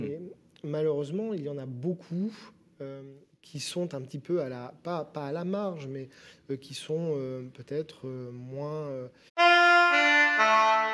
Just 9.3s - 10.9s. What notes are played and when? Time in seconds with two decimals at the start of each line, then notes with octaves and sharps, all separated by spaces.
9.39 F4
9.92 D4
10.39 A3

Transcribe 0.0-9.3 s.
Mm. Mais malheureusement, il y en a beaucoup. Euh, qui sont un petit peu à la pas, pas à la marge, mais euh, qui sont euh, peut-être moins